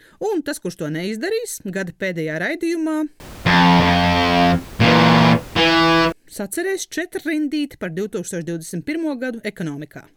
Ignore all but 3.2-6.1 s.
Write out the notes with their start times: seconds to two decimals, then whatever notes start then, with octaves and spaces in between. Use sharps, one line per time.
3.46 F2
3.80 F2
4.80 A#2 E3
5.56 E3